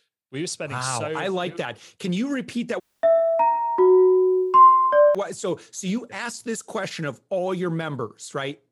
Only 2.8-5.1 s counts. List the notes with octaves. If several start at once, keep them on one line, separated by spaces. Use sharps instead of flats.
E5
A#5
F#4
C6
D5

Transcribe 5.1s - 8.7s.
What so so you asked this question of all your members, right?